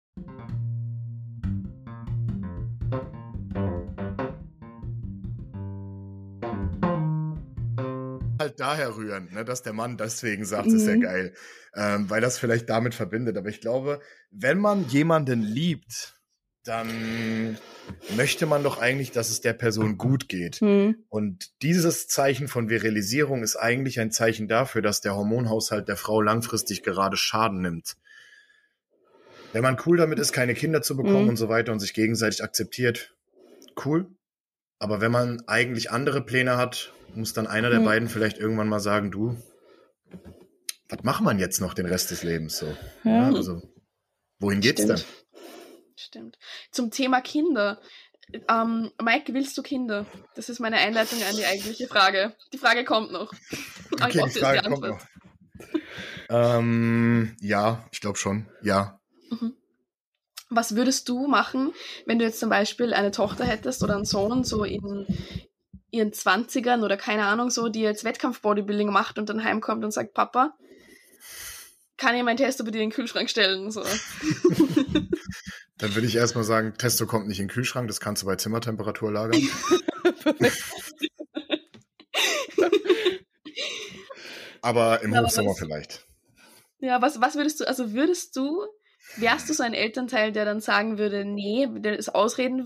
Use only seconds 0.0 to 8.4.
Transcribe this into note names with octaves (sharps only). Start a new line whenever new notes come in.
F3
C3
A#2
A#2
G2
C3
A#2
A#2
G2
F2
A#2
A#2
C3
D#3
A#2
G2
F2
G2
F2
G2
F2
G2
G2
C3
D#3
D#3
A#2
A#2
G2
A#2
C3
G2
A#2
G2
F2
G2
F3
D#3
C3
A#2
C3
A#2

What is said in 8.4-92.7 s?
halt daher rühren, ne, dass der Mann deswegen sagt, mhm. ist ja geil, ähm, weil das vielleicht damit verbindet. Aber ich glaube, wenn man jemanden liebt, dann möchte man doch eigentlich, dass es der Person gut geht. Mhm. Und dieses Zeichen von Virilisierung ist eigentlich ein Zeichen dafür, dass der Hormonhaushalt der Frau langfristig gerade Schaden nimmt. Wenn man cool damit ist, keine Kinder zu bekommen mhm. und so weiter und sich gegenseitig akzeptiert, cool. Aber wenn man eigentlich andere Pläne hat, muss dann einer der mhm. beiden vielleicht irgendwann mal sagen, du, was macht man jetzt noch den Rest des Lebens so? Ja. Ja, also, wohin geht's Stimmt. denn? Stimmt. Zum Thema Kinder. Ähm, Mike, willst du Kinder? Das ist meine Einleitung an die eigentliche Frage. Die Frage kommt noch. Okay, die Frage die kommt noch. ähm, ja, ich glaube schon. Ja. Mhm. Was würdest du machen, wenn du jetzt zum Beispiel eine Tochter hättest oder einen Sohn so in ihren Zwanzigern oder keine Ahnung so, die jetzt Wettkampf-Bodybuilding macht und dann heimkommt und sagt, Papa, kann ich meinen Test über dir in den Kühlschrank stellen? So. Dann würde ich erstmal sagen, Testo kommt nicht in den Kühlschrank, das kannst du bei Zimmertemperatur lagern. Aber im Hochsommer vielleicht. Ja, was, was würdest du, also würdest du, wärst du so ein Elternteil, der dann sagen würde, nee, der es ausreden